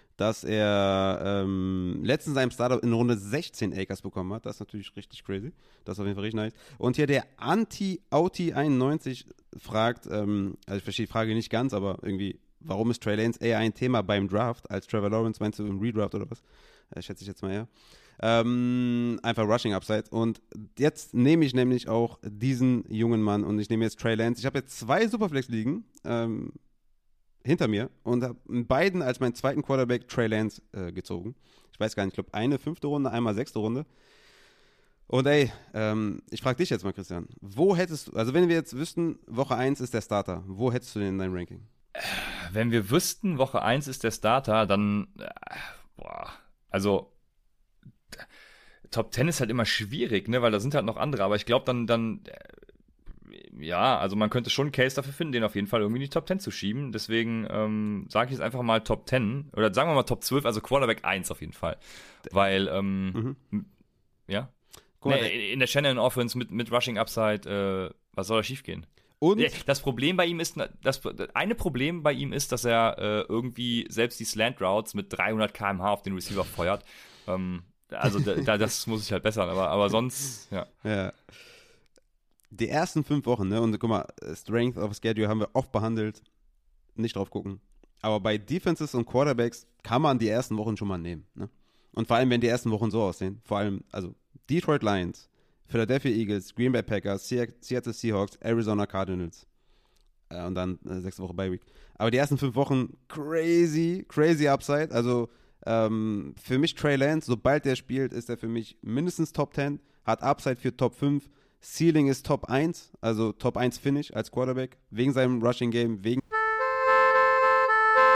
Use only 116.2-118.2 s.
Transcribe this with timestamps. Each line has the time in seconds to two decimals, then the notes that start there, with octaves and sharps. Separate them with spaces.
116.33 A4
116.60 C5
116.86 A4
117.14 C5
117.42 A4
117.68 A4
117.96 C5